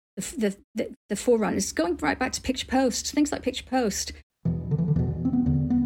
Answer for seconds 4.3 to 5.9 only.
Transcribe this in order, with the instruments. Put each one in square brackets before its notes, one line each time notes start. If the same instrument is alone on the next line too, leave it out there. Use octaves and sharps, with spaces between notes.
[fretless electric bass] E2 B2 E3
D3
E3
D3
E2 B2 E3
C4
B3
E2 D3
B3